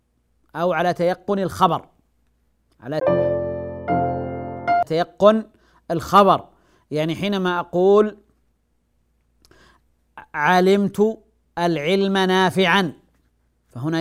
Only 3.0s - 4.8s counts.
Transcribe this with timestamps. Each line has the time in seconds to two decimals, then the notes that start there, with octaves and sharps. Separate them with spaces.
3.01 C5
3.06 F1 F2 F3 C4 D5
3.88 F1 F2 F3 C4 F5
4.68 F5